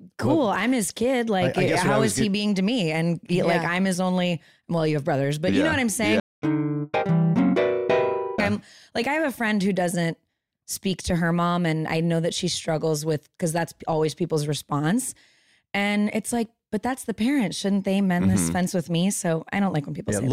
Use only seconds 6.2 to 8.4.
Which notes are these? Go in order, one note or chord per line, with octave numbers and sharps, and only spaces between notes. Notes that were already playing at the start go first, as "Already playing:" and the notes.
D3 D#4
G4 A#4 C5 D#5 G5 G#5
E3 G3
F#3 A#3 C4 C#4
F#4 A#4 B4 D5 E5
F#4 G4 A#4 B4 D#5 E5